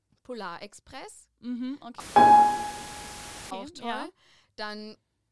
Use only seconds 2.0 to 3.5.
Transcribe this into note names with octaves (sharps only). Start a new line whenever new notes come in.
G#5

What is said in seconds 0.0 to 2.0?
Polar Express, Mhm, okay.